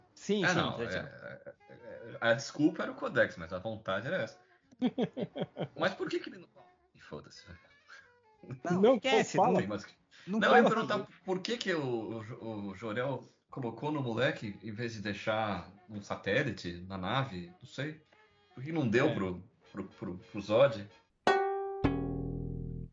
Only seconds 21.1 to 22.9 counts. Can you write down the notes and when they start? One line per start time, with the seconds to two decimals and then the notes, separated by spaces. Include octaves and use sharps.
21.27 F#4 G4
21.84 E1 C#4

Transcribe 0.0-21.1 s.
Sim, é, sim. Não, é, é, é, a desculpa era o Codex, mas a vontade era essa. mas por que, que ele não. Foda-se. Não, não esquece. Fala. Não, mas... não, não eu ia perguntar por que, que o, o, o Jorel colocou no moleque em vez de deixar um satélite na nave, não sei. Por que não deu é. pro, pro, pro, pro Zod?